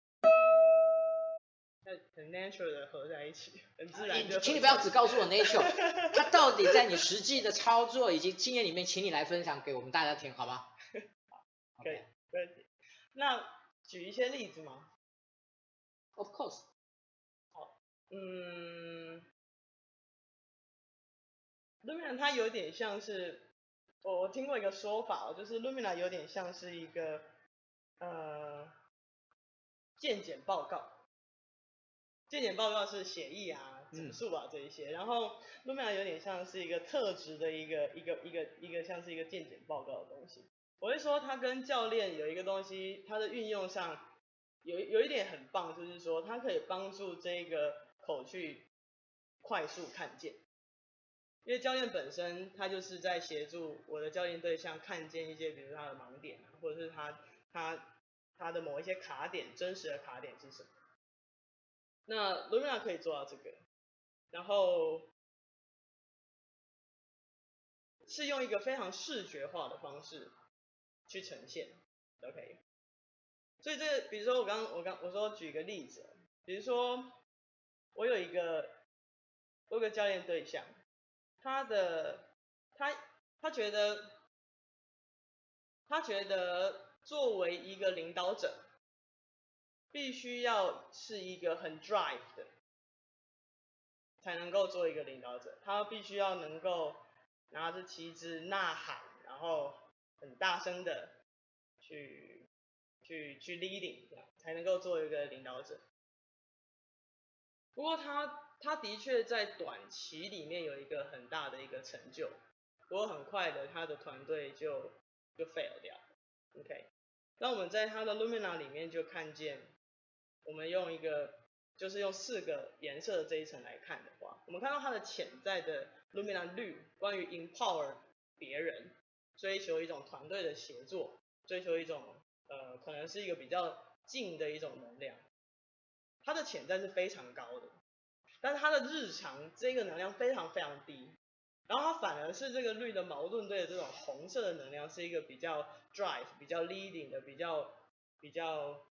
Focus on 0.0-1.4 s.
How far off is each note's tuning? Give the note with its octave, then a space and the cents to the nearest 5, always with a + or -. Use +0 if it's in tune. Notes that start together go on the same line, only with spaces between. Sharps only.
E5 -30